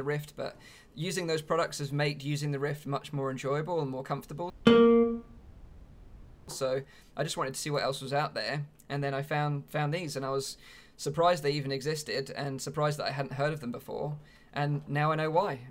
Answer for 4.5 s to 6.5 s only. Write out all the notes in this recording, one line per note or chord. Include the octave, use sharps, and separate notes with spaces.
A#3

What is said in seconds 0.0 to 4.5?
Rift, but using those products has made using the Rift much more enjoyable and more comfortable.